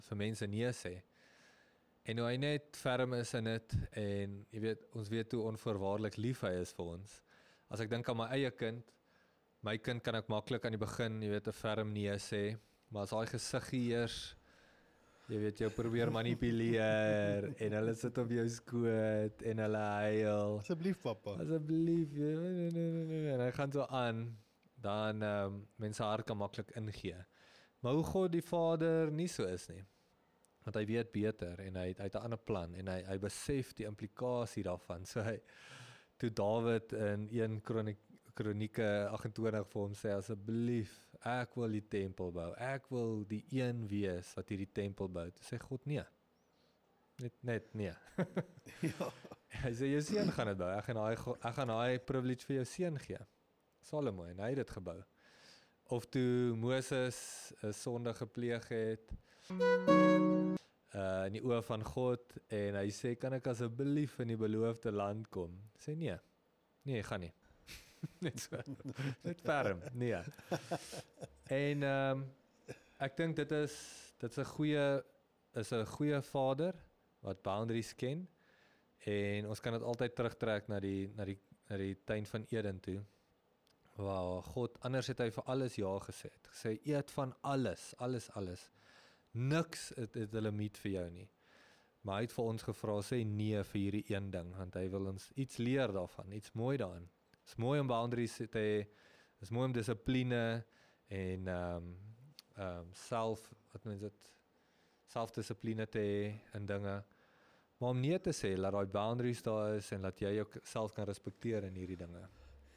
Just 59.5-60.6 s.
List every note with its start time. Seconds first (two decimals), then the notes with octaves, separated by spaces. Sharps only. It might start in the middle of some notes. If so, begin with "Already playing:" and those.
Already playing: F#3
59.59 B4
59.87 D#3 F#3 C#5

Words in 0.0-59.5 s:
vir mense nee sê. En hoe hy net ferm is in dit en jy weet ons weet hoe onvoorwaardelik lief hy is vir ons. As ek dink aan my eie kind, my kind kan ek maklik aan die begin, jy weet, 'n ferm nee sê, maar as daai gesiggie eers jy weet jy probeer manipuleer en hulle sit op jou skoot en hulle huil. Asseblief pappa. Asseblief, nee, nee, nee, nee, nee. en hy gaan so aan, dan ehm um, mense hart kan maklik ingee. Maar hoe God die Vader nie so is nie. Want hy weet beter en hy hy het 'n ander plan en hy hy besef die implikasie daarvan. So hy toe Dawid in 1 Kronik Kronieke 28 vir hom sê asseblief ek wil die tempel bou. Ek wil die een wees wat hierdie tempel bou. Toe sê God nee. Net net nee. ja. Hy sê jou seun gaan dit bou. Ek gaan daai ek gaan daai privilege vir jou seun gee. Salomo en hy het dit gebou. Of toe Moses 'n sonde gepleeg het